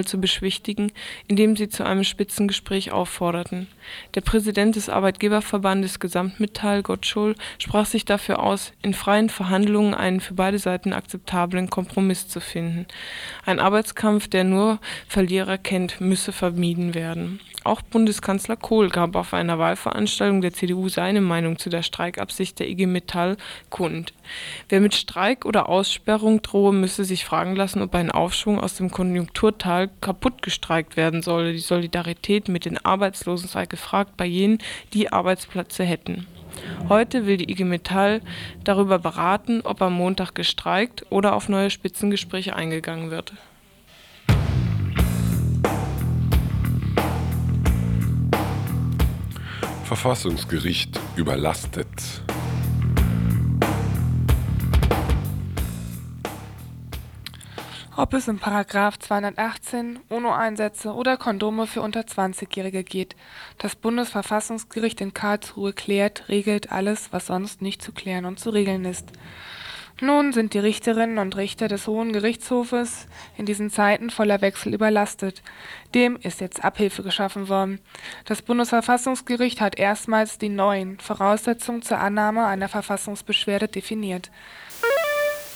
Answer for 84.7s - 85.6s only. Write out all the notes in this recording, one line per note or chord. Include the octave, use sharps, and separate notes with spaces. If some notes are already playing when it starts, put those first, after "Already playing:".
A#4
C#5
E5
D5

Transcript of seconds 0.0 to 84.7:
zu beschwichtigen, indem sie zu einem Spitzengespräch aufforderten. Der Präsident des Arbeitgeberverbandes Gesamtmetall, Gottschul, sprach sich dafür aus, in freien Verhandlungen einen für beide Seiten akzeptablen Kompromiss zu finden. Ein Arbeitskampf, der nur Verlierer kennt, müsse vermieden werden. Auch Bundeskanzler Kohl gab auf einer Wahlveranstaltung der CDU seine Meinung zu der Streikabsicht der IG Metall kund. Wer mit Streik oder Aussperrung drohe, müsse sich fragen lassen, ob ein Aufschwung aus dem Konjunkturtal kaputt gestreikt werden solle. Die Solidarität mit den Arbeitslosen sei gefragt bei jenen, die Arbeitsplätze hätten. Heute will die IG Metall darüber beraten, ob am Montag gestreikt oder auf neue Spitzengespräche eingegangen wird. Verfassungsgericht überlastet. Ob es Paragraph 218 UNO-Einsätze oder Kondome für unter 20-Jährige geht, das Bundesverfassungsgericht in Karlsruhe klärt, regelt alles, was sonst nicht zu klären und zu regeln ist. Nun sind die Richterinnen und Richter des Hohen Gerichtshofes in diesen Zeiten voller Wechsel überlastet. Dem ist jetzt Abhilfe geschaffen worden. Das Bundesverfassungsgericht hat erstmals die neuen Voraussetzungen zur Annahme einer Verfassungsbeschwerde definiert.